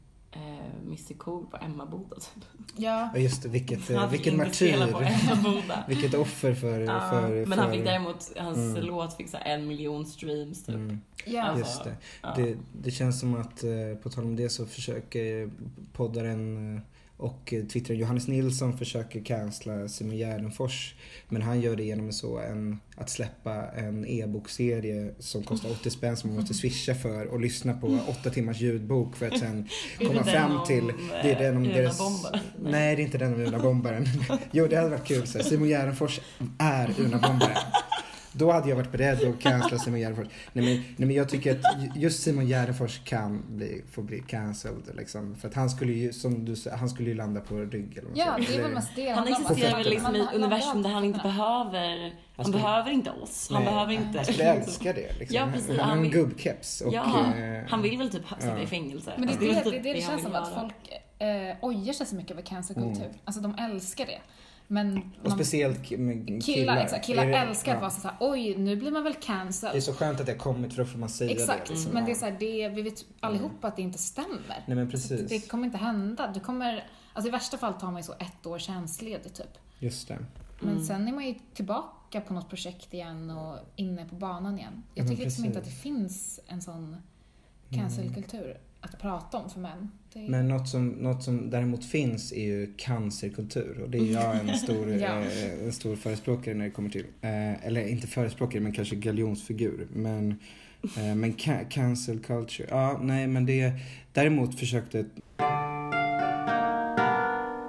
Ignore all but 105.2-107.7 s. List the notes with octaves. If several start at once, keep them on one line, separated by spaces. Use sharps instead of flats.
D3 D5
F5
F#4 D5
A#3 D#4
B3 D4 A#4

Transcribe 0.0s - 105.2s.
eh, Mr Cool på Emmaboda typ. ja, Ja, just det. Vilket, eh, vilken martyr. Vilket offer för... Ja, för, men han fick däremot, hans Mm. låt fick så en miljon streams typ. Mm. ja. Alltså, Just det. ja. Det, det känns som att, eh, på tal om det så försöker poddaren och eh, twittraren Johannes Nilsson försöker cancella Simon Gärdenfors. Men han gör det genom så en, att släppa en e-bokserie som kostar 80 spänn som man måste swisha för och lyssna på åtta timmars ljudbok för att sen komma fram om, till... eh, Det är den om deras... Unabombaren? Nej, det är inte den om Unabombaren. jo, det hade varit kul. Så Simon Gärdenfors är Unabombaren. Då hade jag varit beredd att cancella Simon Gärdenfors. Nej men, nej men jag tycker att just Simon Gärdenfors kan bli, få bli cancelled liksom. För att han skulle ju, som du sa, han skulle ju landa på rygg eller man Ja, säger. det är väl mest det Han om. existerar väl liksom i man- universum där han inte behöver, han skulle- behöver inte oss. Han Nej, behöver inte. Han skulle älska det liksom. Ja, precis. Han har Han en vill- gubbkeps och... ja, eh, han vill väl typ sitta ja. i fängelse. Men det är Alltså, det, det, typ det, det han känns som att folk eh, ojar sig så mycket över cancelkultur. Mm. Alltså de älskar det. Men Och speciellt killar. killar, exakt, killar det- älskar att ja. vara så här, oj nu blir man väl Det är cancelled. så skönt att det har kommit för då får man säga Exakt, det. liksom. men det är Ja. så här, det, vi vet allihopa att det inte stämmer. Nej men precis. att det kommer inte hända. Du kommer, alltså i värsta fall tar man ju så ett år tjänstledig typ. Just det. Men Mm. sen är man ju tillbaka på något projekt igen och inne på banan igen. Jag tycker liksom inte att det finns en sån cancelkultur att prata om för män. Det. Men något som, något som däremot finns är ju cancerkultur och det är jag en stor, Ja. eh, en stor förespråkare när det kommer till. Eh, eller inte förespråkare men kanske galjonsfigur. Men, eh, men ca- cancel culture, ja nej men det, däremot försökte